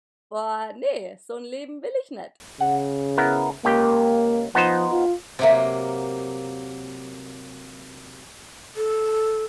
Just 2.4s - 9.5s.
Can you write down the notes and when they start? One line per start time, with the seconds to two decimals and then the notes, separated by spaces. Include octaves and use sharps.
2.60 C#3 F#5
3.17 B3 E4 A#4
3.65 C#2 A#3 G4 G5
4.55 F3 B3 D#4 C5
4.92 F4
5.39 C3 F#3 A#3
8.76 A4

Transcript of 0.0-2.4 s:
boah, nee, so ein Leben will ich nicht.